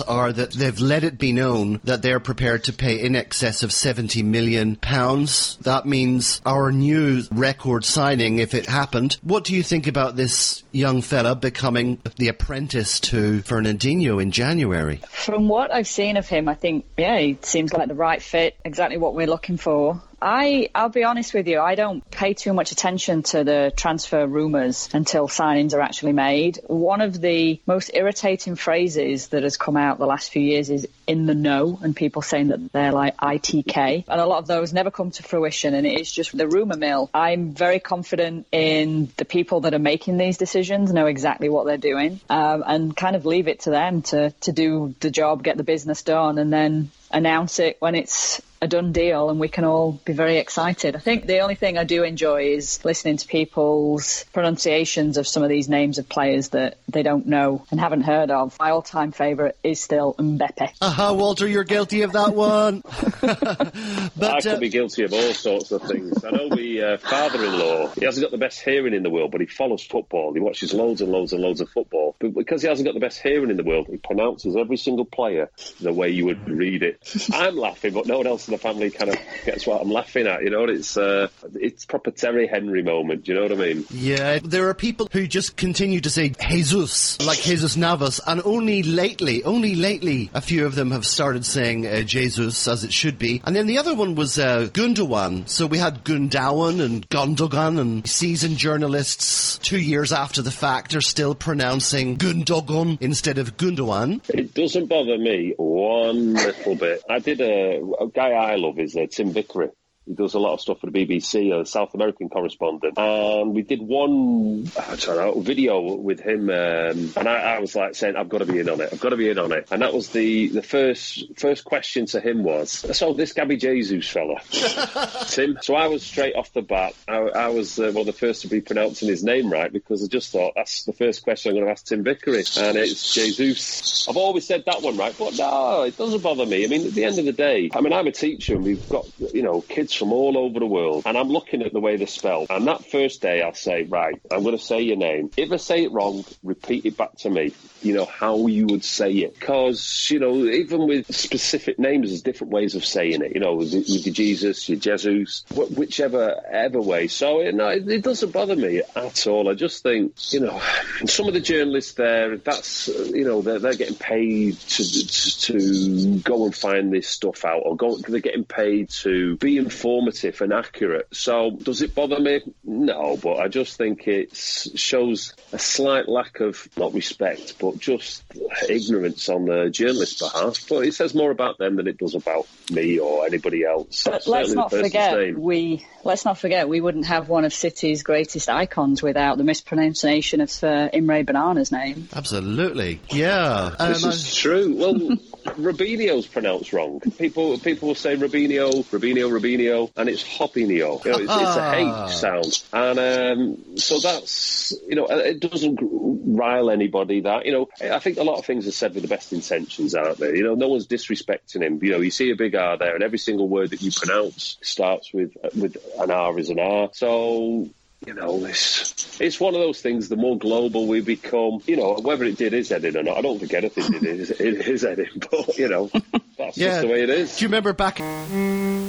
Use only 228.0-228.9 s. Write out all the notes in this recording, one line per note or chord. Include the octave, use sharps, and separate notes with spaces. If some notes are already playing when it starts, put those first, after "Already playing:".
Already playing: D#3
G3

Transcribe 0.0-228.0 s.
are that they've let it be known that they're prepared to pay in excess of 70 million pounds. That means our new record signing, if it happened. What do you think about this young fella becoming the apprentice to Fernandinho in January? From what I've seen of him, I think, yeah, he seems like the right fit, exactly what we're looking for. I, I'll be honest with you, I don't pay too much attention to the transfer rumours until signings are actually made. One of the most irritating phrases that has come out the last few years is in the know, and people saying that they're like ITK. And a lot of those never come to fruition, and it is just the rumour mill. I'm very confident in the people that are making these decisions, know exactly what they're doing, um, and kind of leave it to them to, to do the job, get the business done, and then announce it when it's a done deal and we can all be very excited. I think the only thing I do enjoy is listening to people's pronunciations of some of these names of players that they don't know and haven't heard of. My all-time favourite is still Mbappe. Aha, uh-huh, Walter, you're guilty of that one. but, I could uh, be guilty of all sorts of things. I know my uh, father-in-law, he hasn't got the best hearing in the world, but he follows football. He watches loads and loads and loads of football. But because he hasn't got the best hearing in the world, he pronounces every single player the way you would read it. I'm laughing, but no one else in the family kind of gets what I'm laughing at. You know, it's uh, it's proper Terry Henry moment. Do you know what I mean? Yeah, there are people who just continue to say Jesus, like Jesus Navas, and only lately, only lately, a few of them have started saying uh, Jesus as it should be. And then the other one was uh, Gundogan. So we had Gundogan and Gundogan, and seasoned journalists two years after the fact are still pronouncing Gundogan instead of Gundogan. It doesn't bother me one little bit. I did a, a guy I love is uh, Tim Vickery. He does a lot of stuff for the BBC, a South American correspondent. And we did one I don't know, video with him, um, and I, I, was like saying, "I've got to be in on it. I've got to be in on it." And that was the the first first question to him was, "So this Gabby Jesus fella, Tim." So I was straight off the bat. I, I was uh, one of the first to be pronouncing his name right because I just thought that's the first question I'm going to ask Tim Vickery, and it's Jesus. I've always said that one right, but no, it doesn't bother me. I mean, at the end of the day, I mean, I'm a teacher, and we've got you know kids from all over the world, and I'm looking at the way they're spelled. And that first day, I'll say, right, I'm going to say your name. If I say it wrong, repeat it back to me. You know how you would say it, because you know even with specific names, there's different ways of saying it. You know, with, your Jesus, your Jesus, wh- whichever ever way. So it, no, it, it doesn't bother me at all. I just think you know some of the journalists there, that's you know they're, they're getting paid to, to to go and find this stuff out, or go they're getting paid to be informative and accurate. So does it bother me? No, but I just think it shows a slight lack of not respect, but just ignorance on the journalist's behalf. But it says more about them than it does about me or anybody else. But let's not forget we let's not forget we wouldn't have one of City's greatest icons without the mispronunciation of uh, Imre Banana's name. Absolutely, yeah. This Um, is true. Well, Robinho's pronounced wrong. People people will say Robinho, Robinho, Robinho, and it's Hopinho. You know, it's, it's a H sound, and um, so that's you know it doesn't rile anybody. That you know, I think a lot of things are said with the best intentions, aren't they? You know, no one's disrespecting him. You know, you see a big R there, and every single word that you pronounce starts with with an R is an R. So you know, it's, it's one of those things. The more global we become, you know, whether it did his heading or not, I don't think anything did his, his heading, but you know, that's Yeah. just the way it is. Do you remember back